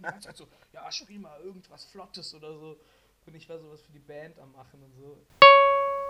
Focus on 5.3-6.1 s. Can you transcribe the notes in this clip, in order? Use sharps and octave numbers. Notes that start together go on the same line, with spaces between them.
C#5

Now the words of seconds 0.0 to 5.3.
so, ja, spiel mal irgendwas Flottes oder so. Und ich war sowas für die Band am machen und so.